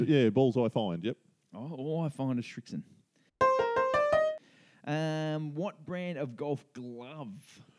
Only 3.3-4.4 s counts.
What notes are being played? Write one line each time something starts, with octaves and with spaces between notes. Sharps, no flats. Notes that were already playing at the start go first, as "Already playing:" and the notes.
C5
A#4
C5
D5
D#5